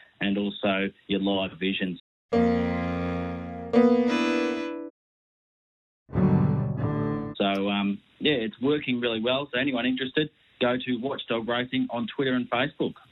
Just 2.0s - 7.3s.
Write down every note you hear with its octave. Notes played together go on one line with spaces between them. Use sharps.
F2 A#3
A#3 B3
D4 E4 B4
D#2 G#2 B2 D3 F#3 G3
A1 A2 D3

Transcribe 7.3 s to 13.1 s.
So um, yeah, it's working really well. So anyone interested, go to Watchdog Racing on Twitter and Facebook.